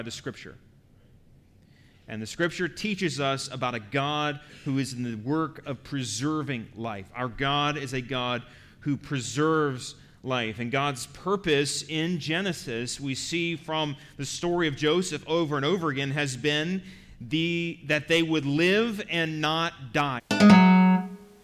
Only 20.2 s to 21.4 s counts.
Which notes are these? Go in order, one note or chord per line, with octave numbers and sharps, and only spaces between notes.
D4
G#3
F#3